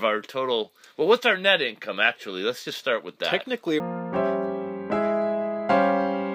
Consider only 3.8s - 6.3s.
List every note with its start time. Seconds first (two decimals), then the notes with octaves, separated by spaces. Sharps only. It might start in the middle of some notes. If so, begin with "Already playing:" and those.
Already playing: F3 A#3 F4
4.12 G3 C#4 G4 C5 E5
4.90 G#3 E4 G#4 E5
5.69 G3 C#4 G4 C5 F5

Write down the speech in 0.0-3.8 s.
our total well what's our net income actually let's just start with that technically,